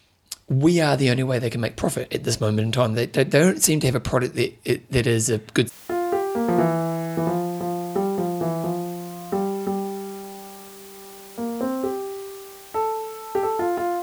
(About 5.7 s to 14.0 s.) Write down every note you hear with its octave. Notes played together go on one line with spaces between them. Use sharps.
F4
G4
A#3
F3
E3
E3
F3
F3
G3
F3
E3
F3
G3
G3
A#3
C4
G4
A4
G4
A4
F4
F4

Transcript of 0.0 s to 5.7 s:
we are the only way they can make profit at this moment in time. They, they, they don't seem to have a product that it, that is a good